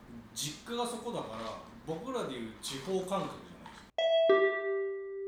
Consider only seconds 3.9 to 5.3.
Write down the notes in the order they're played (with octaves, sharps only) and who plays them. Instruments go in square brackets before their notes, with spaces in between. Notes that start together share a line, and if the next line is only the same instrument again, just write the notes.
[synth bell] E5
G4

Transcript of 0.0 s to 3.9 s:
実家がそこだから僕らでいう地方感覚じゃないですか。